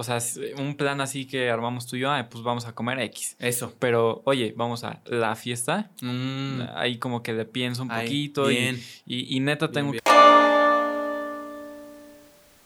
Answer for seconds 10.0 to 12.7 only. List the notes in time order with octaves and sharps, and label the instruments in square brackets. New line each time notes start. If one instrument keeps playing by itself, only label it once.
[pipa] G#3 A#3 D4